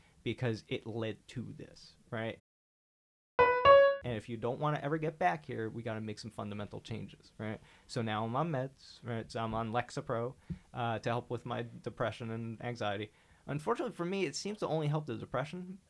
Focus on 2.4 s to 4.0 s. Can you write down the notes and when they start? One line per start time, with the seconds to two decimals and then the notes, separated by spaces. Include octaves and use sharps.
3.39 B4
3.65 C#5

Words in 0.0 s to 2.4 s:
Because it led to this, right?